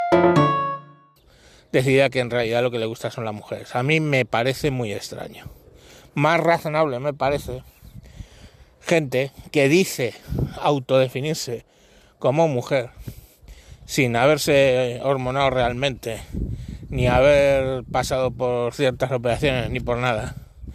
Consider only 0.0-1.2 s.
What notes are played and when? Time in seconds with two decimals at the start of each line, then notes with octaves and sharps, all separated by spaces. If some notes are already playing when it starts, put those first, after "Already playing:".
Already playing: F5
0.12 F3 E4
0.23 F3
0.36 D3 C#5